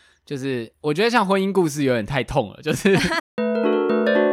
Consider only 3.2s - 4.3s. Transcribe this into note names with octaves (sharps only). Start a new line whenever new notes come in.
A3 B4
A#4
D4 F#4 A4
A#4
A3 B4
C5 D5
D4 F#4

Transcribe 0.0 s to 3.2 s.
就是我觉得像婚姻故事有点太痛了，就是